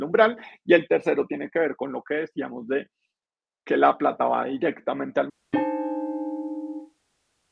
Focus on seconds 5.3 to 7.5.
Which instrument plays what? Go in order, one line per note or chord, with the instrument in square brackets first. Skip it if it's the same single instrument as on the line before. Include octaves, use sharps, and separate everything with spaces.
[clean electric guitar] D4 D#4 C5 G#5 A5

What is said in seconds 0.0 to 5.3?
umbral. Y el tercero tiene que ver con lo que decíamos de que la plata va directamente al